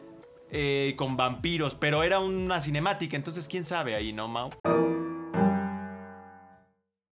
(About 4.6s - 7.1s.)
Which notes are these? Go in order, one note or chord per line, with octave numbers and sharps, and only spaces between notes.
F2 E3 A#3 D5 D#6
F#2 G3